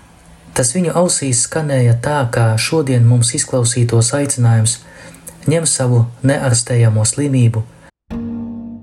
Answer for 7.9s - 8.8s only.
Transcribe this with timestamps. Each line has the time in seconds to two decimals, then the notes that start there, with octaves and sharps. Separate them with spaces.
8.10 G1 A#3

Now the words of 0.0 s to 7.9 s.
Tas viņu ausīs skanēja tā, kā šodien mums izklausītos aicinājums ņem savu neārstējamo slimību,